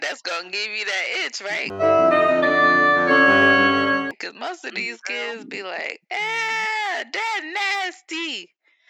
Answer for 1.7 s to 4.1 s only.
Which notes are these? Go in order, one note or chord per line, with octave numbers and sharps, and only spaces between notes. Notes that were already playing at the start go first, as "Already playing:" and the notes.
Already playing: G2
D3 E4 E5
F2
D3 D#4 D#5
F2
D3 D4 D5
F2
D3
F2
D3 C#4 C#5
G2
D3
G2
D3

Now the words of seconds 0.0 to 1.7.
That's going to give you that itch, right?